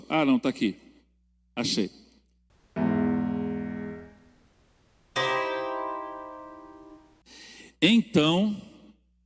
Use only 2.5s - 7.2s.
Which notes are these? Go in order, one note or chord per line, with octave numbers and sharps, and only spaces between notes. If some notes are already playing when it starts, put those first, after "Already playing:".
E2 G#2
D#4 E4 G4 C5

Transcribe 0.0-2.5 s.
Ah, não, está aqui. Achei.